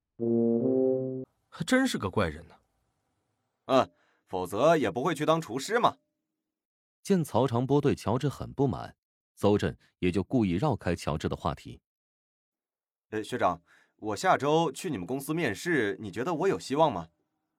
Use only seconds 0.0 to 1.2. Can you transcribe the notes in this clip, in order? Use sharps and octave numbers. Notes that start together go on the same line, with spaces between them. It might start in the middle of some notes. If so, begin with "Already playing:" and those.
A#2
C3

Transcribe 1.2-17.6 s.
还真是个怪人呢。”“嗯，否则也不会去当厨师嘛。”见曹长波对乔治很不满。邹震也就故意绕开乔治的话题。呃，学长，我下周去你们公司面试，你觉得我有希望吗？